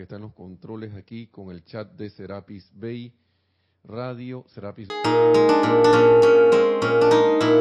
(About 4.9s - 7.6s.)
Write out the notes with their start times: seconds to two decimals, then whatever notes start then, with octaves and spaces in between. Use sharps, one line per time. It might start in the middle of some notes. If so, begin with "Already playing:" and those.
Already playing: G#4
5.04 A#2 D#4
5.34 G#3
5.49 D4
5.63 A#2
5.84 D4
5.93 A#2 C#4
6.22 A#2 C#4
6.52 G#3 C4
6.82 A#2 C#4
7.01 D4
7.11 G#3 D#4
7.41 A#2 E4